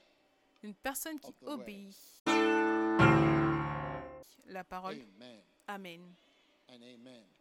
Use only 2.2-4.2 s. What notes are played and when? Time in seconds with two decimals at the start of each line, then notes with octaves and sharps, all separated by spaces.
2.26 A2 D4 A4
2.99 A1 D2 C4 F6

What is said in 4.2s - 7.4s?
la parole? Amen. And amen.